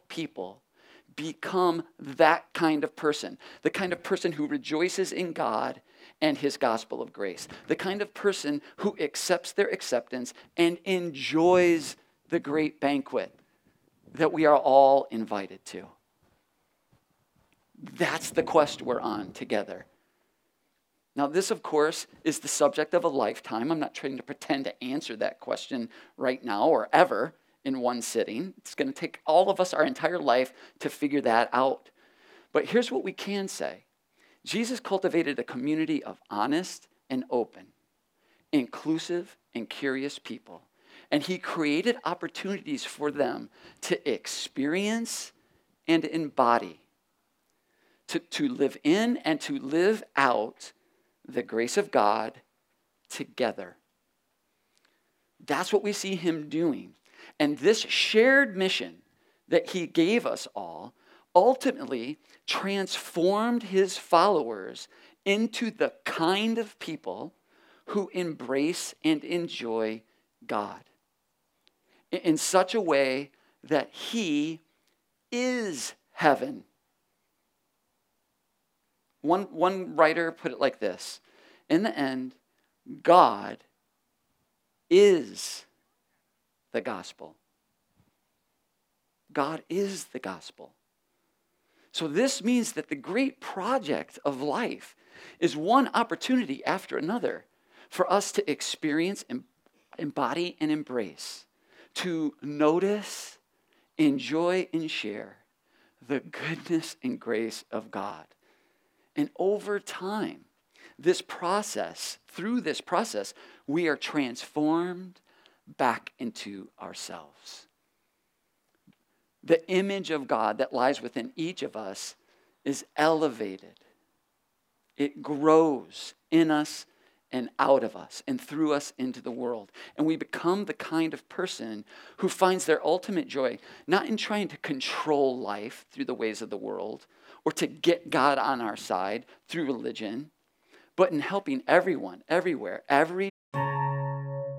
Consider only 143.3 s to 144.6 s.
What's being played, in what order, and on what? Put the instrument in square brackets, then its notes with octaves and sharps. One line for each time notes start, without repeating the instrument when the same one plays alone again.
[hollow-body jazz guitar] C#3 [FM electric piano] C#5 A5 A#5